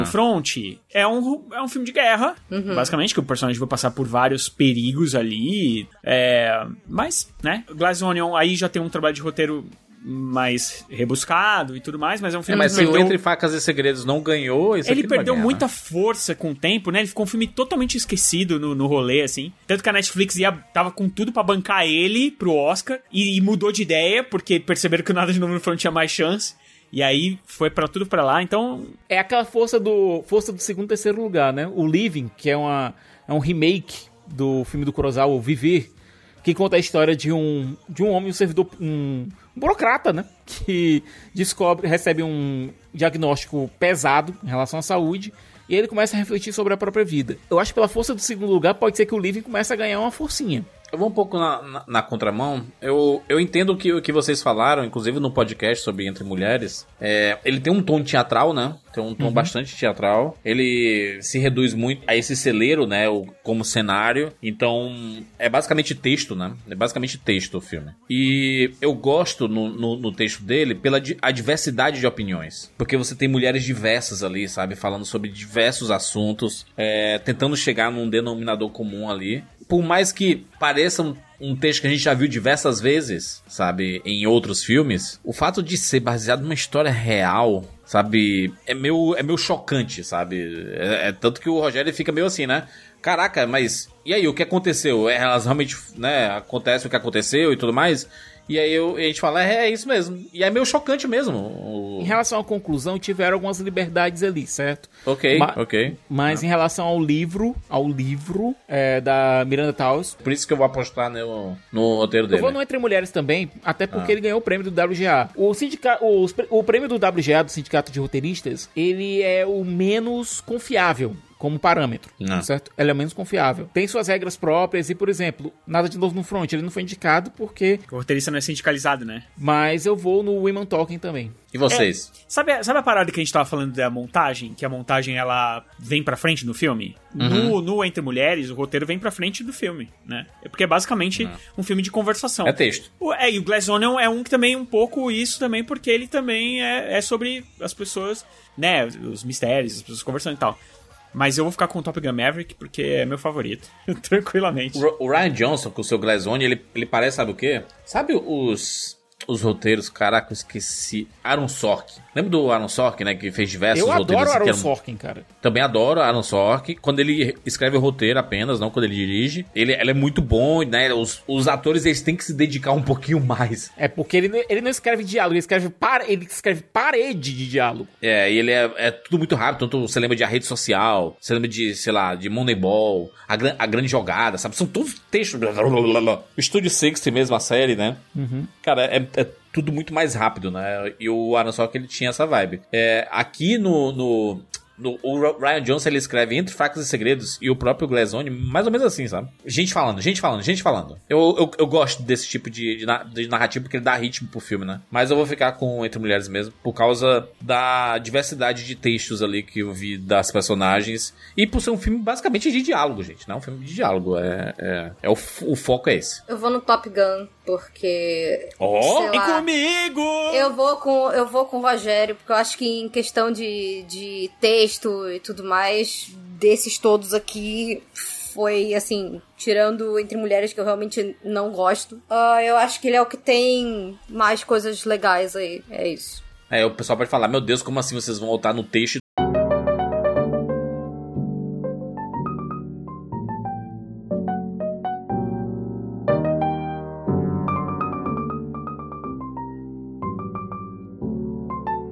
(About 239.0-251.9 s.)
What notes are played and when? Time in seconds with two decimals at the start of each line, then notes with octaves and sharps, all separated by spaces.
239.18 D2 C3 F#3 A3 F#5
239.35 D#5
239.51 D5
239.67 D5
239.79 F#5
239.92 D#5
240.04 D5
240.16 D#2 D3 A3 D5
240.33 D5
240.49 C5
241.15 G1 G2 D3 A3
241.64 C5
241.81 C5
241.97 A5
242.13 D#2 D3 F#3 A#5
242.26 D#6
242.39 D6
242.51 D#6
242.88 C6
243.12 A#1 A2 G3 A#5
243.29 A5
243.45 G5
244.11 F#1 F#2 F#3 A3 D5
244.28 F#5
244.60 D#5
244.85 F#5
245.09 C2 A#2 F#3 G5
246.08 D#2 D#3 G3 D5
246.25 D#5
246.41 G5
247.07 G1 F#2 D3 G3
247.48 D6
247.56 C6
247.68 D6
247.81 D#6
247.93 D6
248.05 D#2 D3 A3 D6
248.17 D6
248.30 D#6
248.54 D6
248.67 D#6
248.79 D6
248.92 D6
249.04 C2 C3 G3 D6
249.21 C6
249.37 A#5
250.02 A1 G2 F#3 C6
250.19 D6
250.35 D6
250.52 D6
251.01 D2 C3 F#3 A3
251.50 C6
251.67 A5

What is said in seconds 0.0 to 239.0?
no Front é um, é um filme de guerra, basicamente, que o personagem vai passar por vários perigos ali. É, mas, né? Glass Onion aí já tem um trabalho de roteiro mais rebuscado e tudo mais, mas é um É, filme mas que se o perdeu- Entre Facas e Segredos não ganhou, esse ele vai perdeu ganhar, muita né? força com o tempo, né? Ele ficou um filme totalmente esquecido no, no rolê, assim. Tanto que a Netflix ia, tava com tudo pra bancar ele pro Oscar e, e mudou de ideia, porque perceberam que o Nada de Novo no Front tinha mais chance. E aí foi pra tudo pra lá, então. É aquela força do força do segundo e terceiro lugar, né? O Living, que é, uma, é um remake do filme do Kurosawa, o Viver, que conta a história de um, de um homem, um servidor, um burocrata, né? Que descobre, recebe um diagnóstico pesado em relação à saúde e ele começa a refletir sobre a própria vida. Eu acho que pela força do segundo lugar pode ser que o Living comece a ganhar uma forcinha. Eu vou um pouco na, na, na contramão. Eu, eu entendo o que, o que vocês falaram, inclusive no podcast sobre Entre Mulheres. É, ele tem um tom teatral, né? Tem um tom bastante teatral. Ele se reduz muito a esse celeiro, né? O, como cenário. Então, é basicamente texto, né? É basicamente texto o filme. E eu gosto no, no, no texto dele pela di- a diversidade de opiniões. Porque você tem mulheres diversas ali, sabe? Falando sobre diversos assuntos. é, tentando chegar num denominador comum ali por mais que pareça um, texto que a gente já viu diversas vezes, sabe, em outros filmes, o fato de ser baseado numa história real, sabe, é meio, é meio chocante, sabe? É, é tanto que o Rogério fica meio assim, né? Caraca, mas e aí, o que aconteceu? É, Elas realmente, né, acontece o que aconteceu e tudo mais? E aí eu, a gente fala, é, é isso mesmo. E é meio chocante mesmo. o- Em relação à conclusão, tiveram algumas liberdades ali, certo? Ok, Ma- ok. Mas em relação ao livro, ao livro é, da Miranda Towers, Por isso que eu vou apostar no, no roteiro eu dele. vou no Entre Mulheres também, até Ah. porque ele ganhou o prêmio do WGA. O, sindica... pre- o prêmio do WGA, do Sindicato de Roteiristas, ele é o menos confiável como parâmetro, Não. certo? Ele é o menos confiável. Tem suas regras próprias e, por exemplo, nada de novo no front, ele não foi indicado porque... O roteirista não é sindicalizado, né? Mas eu vou no Women Talking também. E vocês? Sabe, a- sabe a parada que a gente tava falando da montagem? Que a montagem ela vem pra frente no filme? No, no Entre Mulheres, o roteiro vem pra frente do filme, né? É Porque é basicamente um filme de conversação. É texto. O- É, e o Glass Onion é um que também um pouco isso também, porque ele também é, é sobre as pessoas, né? Os mistérios, as pessoas conversando e tal. Mas eu vou ficar com o Top Gun Maverick porque é meu favorito. Tranquilamente. O, Ryan Johnson, com o seu Glazone, ele, ele parece, sabe o quê? Sabe os, os roteiros? Caraca, eu esqueci. Aaron Sorkin. Lembra do Aaron Sorkin, né? Que fez diversos eu roteiros. adoro assim, Aaron eram- Sorkin, cara. Também adoro Aaron Sorkin. Quando ele escreve o roteiro apenas, não quando ele dirige. Ele, ele é muito bom, né? Os, os atores, eles têm que se dedicar um pouquinho mais. É porque ele, não- ele não escreve diálogo, ele escreve, par, ele escreve parede de diálogo. É, e ele é, é tudo muito rápido. Tanto você lembra de A Rede Social, você lembra de, sei lá, de Moneyball, A, a Grande Jogada, sabe? São todos textos. O Estúdio 60 mesmo, a série, né? Cara, é, é tudo muito mais rápido, né? E o Aaron Sorkin, ele tinha essa vibe. É, aqui no... no no- o Ryan Johnson ele escreve Entre Facas e Segredos e o próprio Glazone, mais ou menos assim, sabe? Gente falando, gente falando, gente falando. Eu, eu, eu gosto desse tipo de, de, de narrativa porque ele dá ritmo pro filme, né? Mas eu vou ficar com Entre Mulheres mesmo, por causa da diversidade de textos ali que eu vi das personagens e por ser um filme basicamente de diálogo, gente. Não é um filme de diálogo, é, é, é o, o foco é esse. Eu vou no Top Gun, porque. Vem lá, comigo! Eu vou com eu vou com o Rogério, porque eu acho que em questão de, de texto e tudo mais, desses todos aqui, foi assim, tirando entre mulheres que eu realmente não gosto. ah, eu acho que ele é o que tem mais coisas legais aí. É isso. É, o pessoal pode falar, meu Deus, como assim vocês vão voltar no texto e